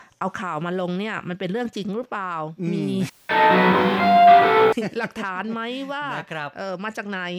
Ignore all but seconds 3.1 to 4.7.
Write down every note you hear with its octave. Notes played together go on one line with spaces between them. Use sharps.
D#4 A4
F#3 B3
G2 C6
F5
B3 G4
B1 A4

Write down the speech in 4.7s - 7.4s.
หลักฐานไหมว่านะครับเออมาจากไหน